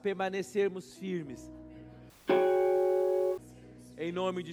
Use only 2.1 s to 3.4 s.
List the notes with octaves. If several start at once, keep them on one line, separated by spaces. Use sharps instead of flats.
F#4 G#4 C#5 G5